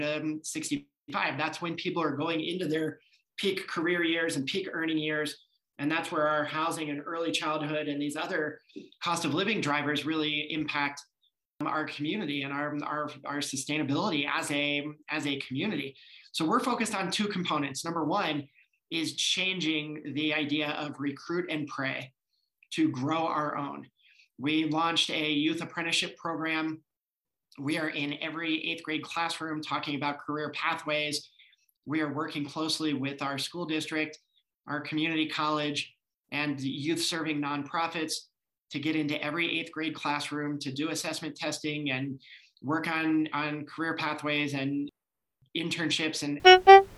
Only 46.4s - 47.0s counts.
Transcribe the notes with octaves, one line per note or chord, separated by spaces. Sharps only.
F#4
G4